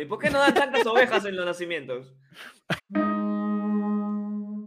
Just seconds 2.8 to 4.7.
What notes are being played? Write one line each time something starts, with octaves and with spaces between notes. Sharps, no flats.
G3
G#3 D#4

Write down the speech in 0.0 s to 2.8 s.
¿Y por qué no dan tantas ovejas en los nacimientos?